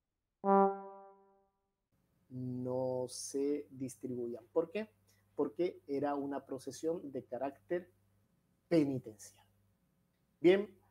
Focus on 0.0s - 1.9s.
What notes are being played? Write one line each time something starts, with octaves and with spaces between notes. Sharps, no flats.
G3